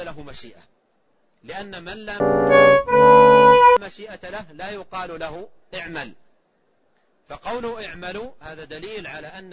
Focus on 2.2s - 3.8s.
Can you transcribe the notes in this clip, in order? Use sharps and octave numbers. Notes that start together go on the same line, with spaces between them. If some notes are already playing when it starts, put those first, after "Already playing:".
Already playing: C#3 G3 B3 D4
C#5
D3 A3 C#4 B4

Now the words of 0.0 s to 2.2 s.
له مشيئة. لأن من لا